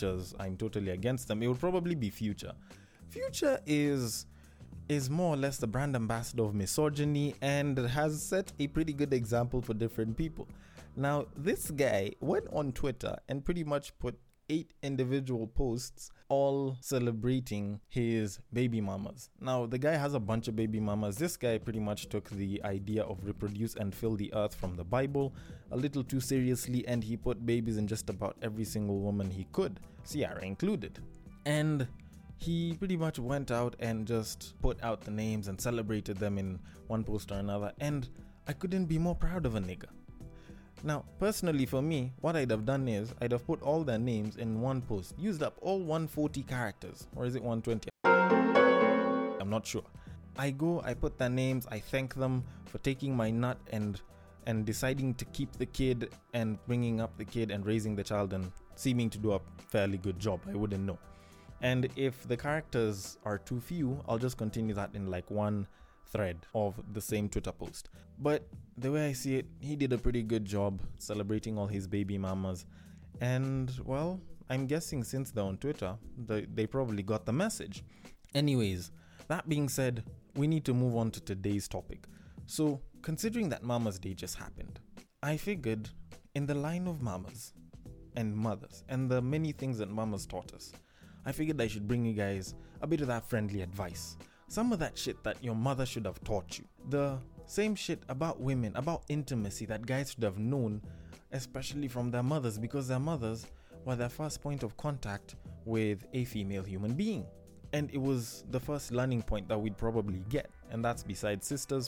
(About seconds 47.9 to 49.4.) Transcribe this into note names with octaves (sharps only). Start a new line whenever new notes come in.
F#3 A#4 C5
A3 C4
F#3 B4 C#5
A3 C4